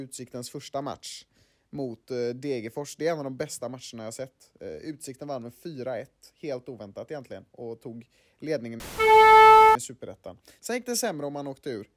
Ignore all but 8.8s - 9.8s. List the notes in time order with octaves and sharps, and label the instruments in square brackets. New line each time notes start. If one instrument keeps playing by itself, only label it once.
[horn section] A4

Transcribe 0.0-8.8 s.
Utsiktens första match mot eh, Degerfors. Det är en av de bästa matcherna jag sett. Eh, utsikten vann med 4-1, helt oväntat egentligen, och tog ledningen